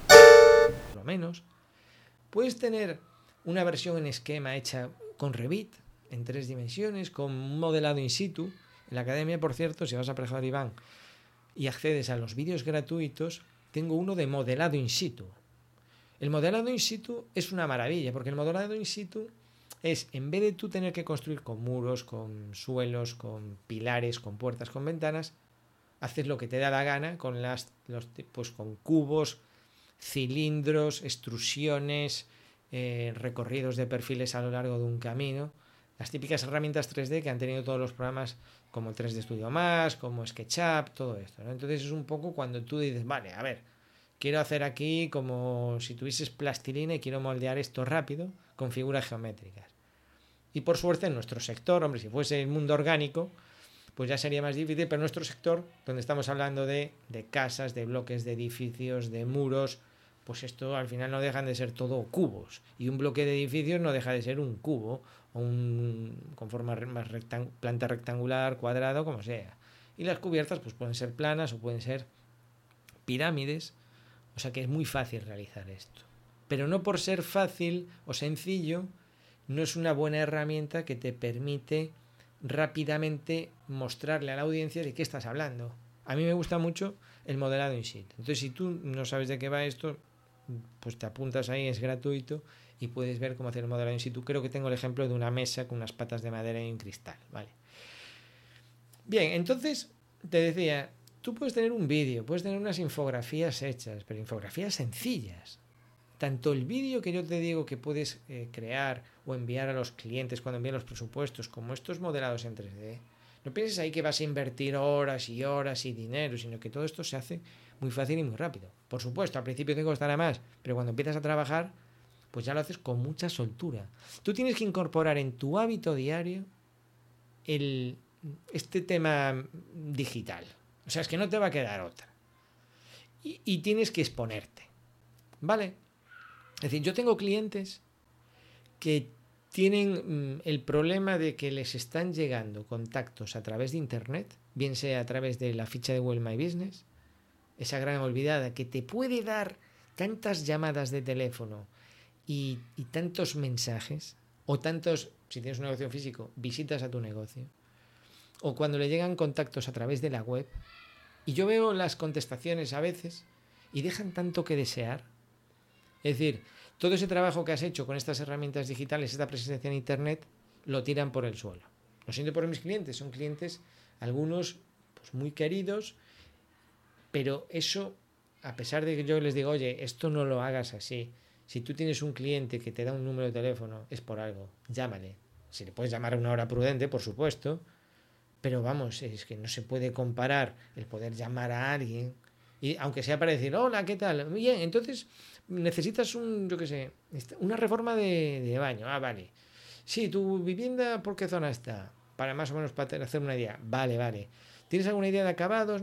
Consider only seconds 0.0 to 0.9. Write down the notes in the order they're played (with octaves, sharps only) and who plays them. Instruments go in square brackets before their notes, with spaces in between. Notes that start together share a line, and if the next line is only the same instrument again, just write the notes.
[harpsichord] A4 A#4 D5 F#5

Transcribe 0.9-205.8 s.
lo menos. Puedes tener una versión en esquema hecha con Revit en tres dimensiones, con un modelado in situ. En la academia, por cierto, si vas a Prejar Iván y accedes a los vídeos gratuitos, tengo uno de modelado in situ. El modelado in situ es una maravilla, porque el modelado in situ es, en vez de tú tener que construir con muros, con suelos, con pilares, con puertas, con ventanas, haces lo que te da la gana con las los pues con cubos, cilindros, extrusiones, eh, recorridos de perfiles a lo largo de un camino. Las típicas herramientas 3D que han tenido todos los programas como el 3D Studio Más, como SketchUp, todo esto. Entonces es un poco cuando tú dices, vale, a ver, quiero hacer aquí como si tuvieses plastilina y quiero moldear esto rápido con figuras geométricas. Y por suerte en nuestro sector, hombre, si fuese el mundo orgánico, pues ya sería más difícil, pero en nuestro sector, donde estamos hablando de, de casas, de bloques de edificios, de muros, pues esto al final no dejan de ser todo cubos. Y un bloque de edificios no deja de ser un cubo, o un, con forma más planta rectangular, cuadrado, como sea. Y las cubiertas pues pueden ser planas o pueden ser pirámides. O sea que es muy fácil realizar esto. Pero no por ser fácil o sencillo, no es una buena herramienta que te permite rápidamente mostrarle a la audiencia de qué estás hablando. A mí me gusta mucho el modelado in situ. Entonces, si tú no sabes de qué va esto, pues te apuntas ahí, es gratuito y puedes ver cómo hacer el modelado in situ. Creo que tengo el ejemplo de una mesa con unas patas de madera y un cristal, ¿vale? Bien, entonces te decía, tú puedes tener un vídeo, puedes tener unas infografías hechas, pero infografías sencillas. Tanto el vídeo que yo te digo que puedes eh, crear o enviar a los clientes cuando envían los presupuestos, como estos modelados en 3D, no pienses ahí que vas a invertir horas y horas y dinero, sino que todo esto se hace muy fácil y muy rápido. Por supuesto, al principio te costará más, pero cuando empiezas a trabajar, pues ya lo haces con mucha soltura. Tú tienes que incorporar en tu hábito diario el, este tema digital. O sea, es que no te va a quedar otra. Y, tienes que exponerte. ¿Vale? Es decir, yo tengo clientes que tienen mm, el problema de que les están llegando contactos a través de Internet, bien sea a través de la ficha de Google My Business esa gran olvidada que te puede dar tantas llamadas de teléfono y tantos mensajes, o tantos, si tienes un negocio físico, visitas a tu negocio, o cuando le llegan contactos a través de la web, y yo veo las contestaciones a veces y dejan tanto que desear. Es decir, todo ese trabajo que has hecho con estas herramientas digitales, esta presencia en Internet, lo tiran por el suelo. Lo siento por mis clientes, son clientes, algunos pues, muy queridos, pero eso, a pesar de que yo les digo, oye, esto no lo hagas así, si tú tienes un cliente que te da un número de teléfono, es por algo, llámale. Si le puedes llamar a una hora prudente, por supuesto, pero vamos, es que no se puede comparar el poder llamar a alguien, y aunque sea para decir, hola, ¿qué tal? Bien, entonces necesitas un, yo qué sé, una reforma de, de baño. Ah, vale. Sí, tu vivienda, ¿por qué zona está? Para más o menos para hacer una idea. Vale, vale. ¿Tienes alguna idea de acabados?